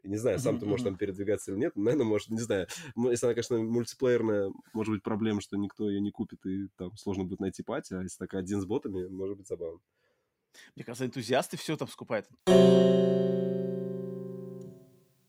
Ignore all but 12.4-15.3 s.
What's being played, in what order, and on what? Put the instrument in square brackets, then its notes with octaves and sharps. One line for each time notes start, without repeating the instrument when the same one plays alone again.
[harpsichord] C3 F#3